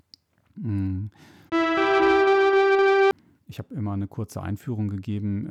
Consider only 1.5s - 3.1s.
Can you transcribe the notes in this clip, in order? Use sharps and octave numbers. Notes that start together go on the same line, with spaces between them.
E4
G4
G4
G4
G4
G4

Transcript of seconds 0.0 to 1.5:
Mhm